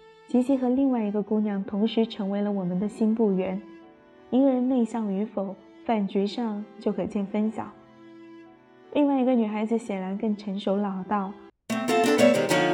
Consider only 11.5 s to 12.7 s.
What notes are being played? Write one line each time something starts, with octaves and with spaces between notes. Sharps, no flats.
A3 C4
C4 F4 A4 F5 A5
C4 D4 A4
G2 A3 B3 C#5 D5 E5
D#3 G#3 G4 C5
D3 F3 C#4 D#4 F4 G#5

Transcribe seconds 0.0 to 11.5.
琪琪和另外一个姑娘同时成为了我们的新部员。一个人内向与否，饭局上就可见分晓。另外一个女孩子显然更成熟老道，